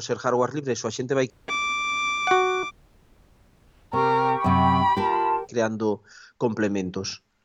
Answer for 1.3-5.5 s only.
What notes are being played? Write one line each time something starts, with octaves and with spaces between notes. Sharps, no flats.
D6
F#4 F#5
C3 G4 A#4 G5 C#6
F#2 C3 B5
F4 G4 A#4 A5